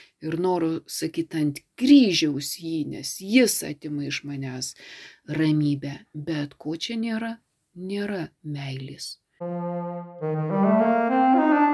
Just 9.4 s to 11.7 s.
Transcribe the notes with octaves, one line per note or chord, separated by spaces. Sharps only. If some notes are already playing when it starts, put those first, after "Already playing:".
Already playing: F3
D#3
D#3
G3
A3
A#3
C4
F4
D#4
D4